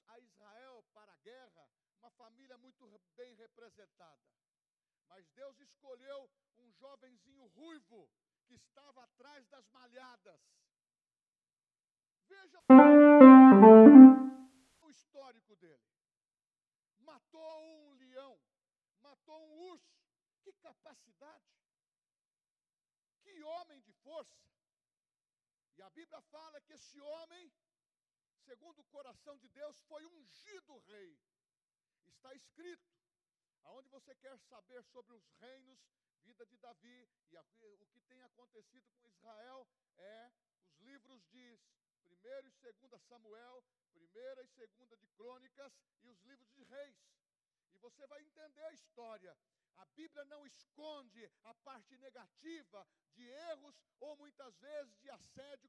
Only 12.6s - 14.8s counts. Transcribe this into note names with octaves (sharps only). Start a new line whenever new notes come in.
C4
D4
C4
G3
A3
D4
C4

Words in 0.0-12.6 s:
a Israel para a guerra, uma família muito bem representada. Mas Deus escolheu um jovenzinho ruivo que estava atrás das malhadas. Veja